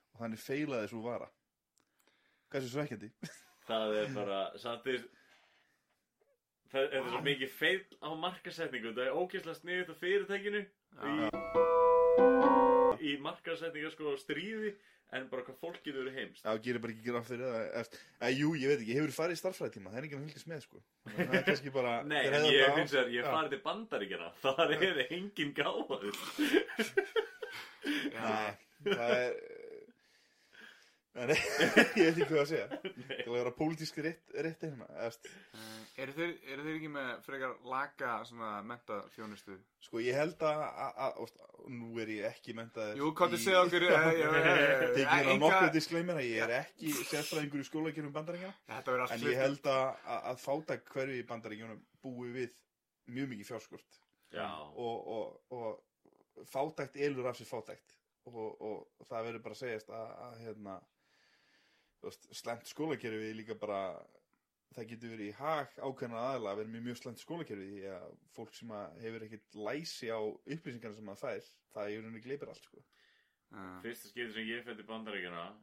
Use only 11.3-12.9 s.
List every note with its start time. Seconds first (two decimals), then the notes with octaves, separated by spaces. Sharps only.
11.33 E5 C#6
11.55 B4 D6
12.18 C4 G4 B4
12.41 C4 C#4 B4 A#5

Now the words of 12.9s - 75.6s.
í markasetninga sko stríði En bara hvað fólk getur verið heimst Já, gerir bara ekki gera fyrir það eða, Jú, ég veit ekki, ég hefur farið í starffræðitíma það er ekki að fylgjast með sko. Að það er kannski bara Nei, en ég finnst þér, ég Já. farið til bandaríkjana Þar er engin gáður Nei, það er Nei, ég veit ekki hvað að segja. Það er að vera pólitíski rétt, rétt hérna eðast. Eru þeir, eru þeir ekki með frekar laga svona menta þjónustu? Sko, ég held að, að, að óst, Nú er ég ekki mentaður Jú, hvað þið segja okkur enga- nokkuð disclaimer að ég er ekki sérfræðingur í skólakerfum bandaríkjana Þetta verður allt En ég held að, fátak hverju í bandaríkjunum búi við mjög mikið fjárskort. Já, og, og, og fátækt elur af sér fátækt. Og, og það verður bara að segjast að, að hérna, slæmt skólakerfi líka bara það getur verið í hag ákveðna aðla að vera með mjög slæmt skólakerfi því að fólk sem að hefur ekkit læsi á upplýsingarna sem það fær það er í rauninni gleipir allt sko. Já. fyrsta skipti sem ég fætti bandaríkjana